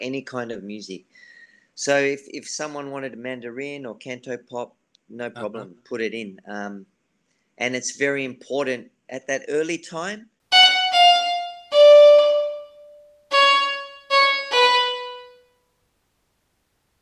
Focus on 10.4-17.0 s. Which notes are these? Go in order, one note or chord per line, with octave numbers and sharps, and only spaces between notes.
F#5
F5
D5
C#5
C#5
B4